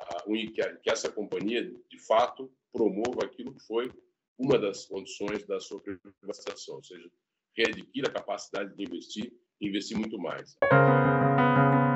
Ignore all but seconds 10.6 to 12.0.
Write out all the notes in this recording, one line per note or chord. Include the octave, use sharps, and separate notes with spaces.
C#5
C#3 A#4 C5
B3
C#3
C#3
B3
C#3
B3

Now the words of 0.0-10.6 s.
que, essa companhia, de fato, promova aquilo que foi uma das condições da sua privatização, ou seja, readquira a capacidade de investir investir muito mais.